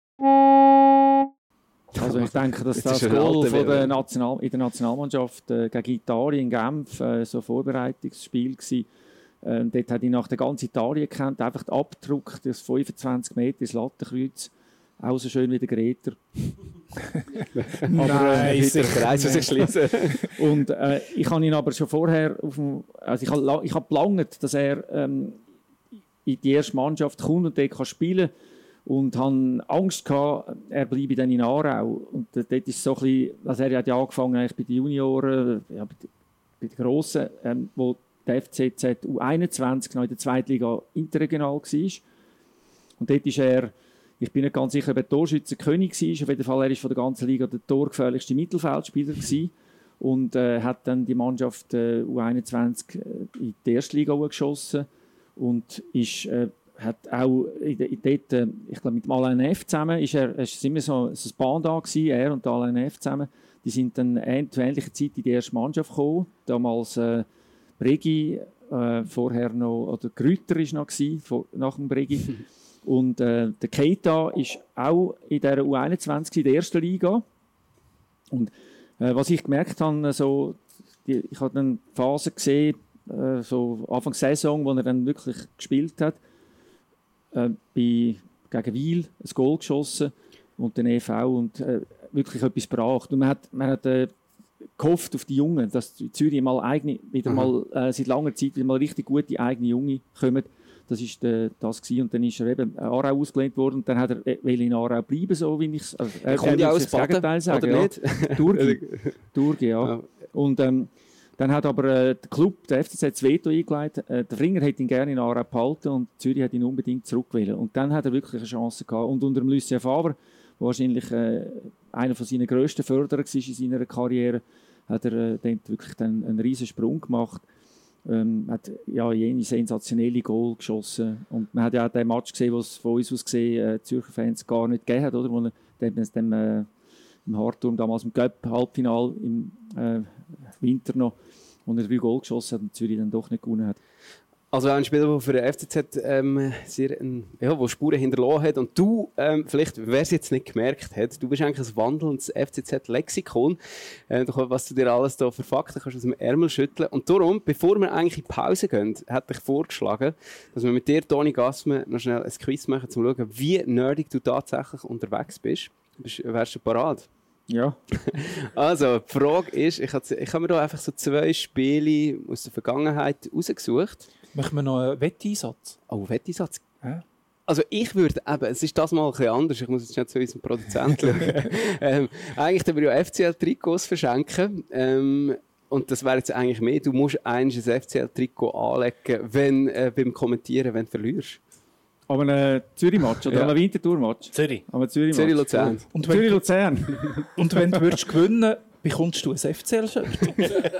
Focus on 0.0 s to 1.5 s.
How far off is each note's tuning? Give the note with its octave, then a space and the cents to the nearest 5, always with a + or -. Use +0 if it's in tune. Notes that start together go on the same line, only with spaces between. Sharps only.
C#4 -25